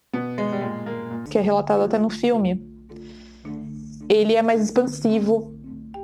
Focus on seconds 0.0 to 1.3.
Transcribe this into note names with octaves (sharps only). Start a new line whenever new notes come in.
B2 B3
G#3
G3
A#2 G#3
A#3
A#2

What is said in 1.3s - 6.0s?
que é relatado até no filme ele é mais expansivo.